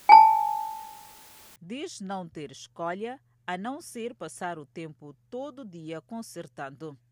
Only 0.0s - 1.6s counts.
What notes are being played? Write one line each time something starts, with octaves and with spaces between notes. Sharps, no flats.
G#5 A5